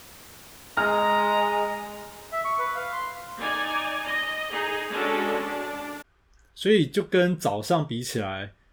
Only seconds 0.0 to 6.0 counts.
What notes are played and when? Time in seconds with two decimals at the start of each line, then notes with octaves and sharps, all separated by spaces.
0.77 G#3 G#5 A#5 F6
2.33 E5
2.45 C#6
2.59 B4
2.75 F5
2.93 C6
3.38 D#4 D5 G#5
4.06 D#5
4.52 D#4 G#4
4.88 G#3 C#4 D4 F#4 A4
5.39 D4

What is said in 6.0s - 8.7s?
所以就跟早上比起来